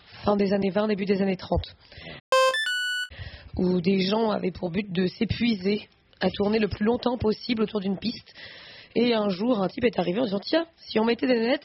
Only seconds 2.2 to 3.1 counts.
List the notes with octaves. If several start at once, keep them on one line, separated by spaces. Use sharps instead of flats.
C5
A6
F#6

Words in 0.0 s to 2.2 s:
fin des années 20, début des années 30,